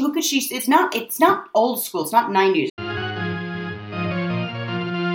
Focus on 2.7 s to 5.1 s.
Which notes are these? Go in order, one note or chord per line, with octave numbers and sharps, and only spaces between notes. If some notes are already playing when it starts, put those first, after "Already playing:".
G#2 F4
G#4
G#2 F#4
F3 G#4
F3
G#2
G#2
F3 D#5
F3 C#5
A#2 D#5
F5
A#2
C#5
F3 F4
F4
F3
F4